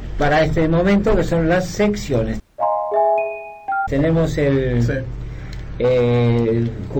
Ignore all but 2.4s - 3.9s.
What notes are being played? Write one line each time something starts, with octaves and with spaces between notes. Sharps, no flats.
D5 D#5 F5 G#5 A#5 C6
G#4 E5 G#5
D#7
G5 F6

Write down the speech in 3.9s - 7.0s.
Tenemos el, sí. Eh,